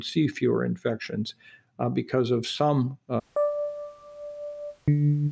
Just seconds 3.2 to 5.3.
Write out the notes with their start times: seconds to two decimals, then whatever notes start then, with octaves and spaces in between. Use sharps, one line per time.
3.36 D5
4.88 D3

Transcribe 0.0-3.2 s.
see fewer infections uh, because of some